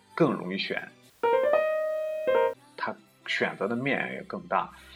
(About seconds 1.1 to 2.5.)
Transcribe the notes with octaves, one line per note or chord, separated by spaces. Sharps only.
A#4
C5
D5
D#5
C5
A#4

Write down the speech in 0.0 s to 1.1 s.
更容易选，